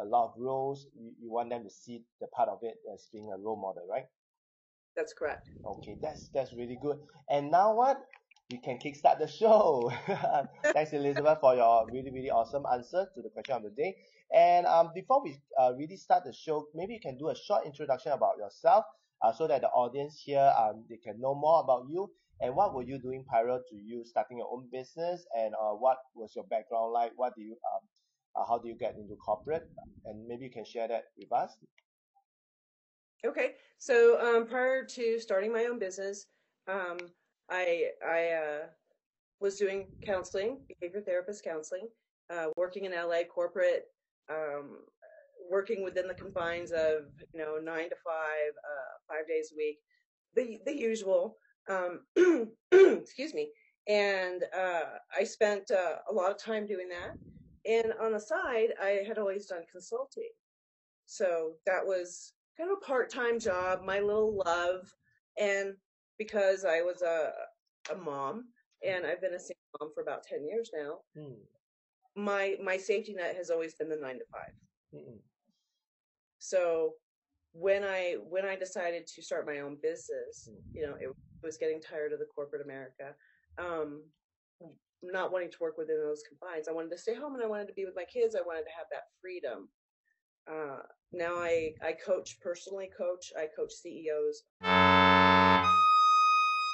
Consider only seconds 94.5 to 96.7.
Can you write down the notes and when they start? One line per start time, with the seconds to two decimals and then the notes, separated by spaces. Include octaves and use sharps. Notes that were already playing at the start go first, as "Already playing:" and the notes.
94.63 F#2 A4
95.63 D#6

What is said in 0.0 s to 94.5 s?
a lot of roles. You, you want them to see the part of it as being a role model, right? That's correct. Okay, that's that's really good. And now what? We can kickstart the show. Thanks, Elizabeth, for your really really awesome answer to the question of the day. And um, before we uh, really start the show, maybe you can do a short introduction about yourself, uh, so that the audience here um they can know more about you and what were you doing prior to you starting your own business and uh, what was your background like? What do you um uh, how do you get into corporate? And maybe you can share that with us. Okay, so um, prior to starting my own business, um, I I uh, was doing counseling, behavior therapist counseling, uh, working in LA corporate, um, working within the confines of you know nine to five, uh, five days a week, the the usual. Um, excuse me. And uh, I spent uh, a lot of time doing that. And on the side, I had always done consulting. So that was kind of a part time job, my little love. And because I was a, a mom and I've been a single mom for about 10 years now, Mm. my, my safety net has always been the nine to 5 Mm-mm. So when I when I decided to start my own business, Mm. you know, it was getting tired of the corporate America. Um, not wanting to work within those confines. I wanted to stay home and I wanted to be with my kids. I wanted to have that freedom. Uh, now I, I coach personally coach. I coach CEOs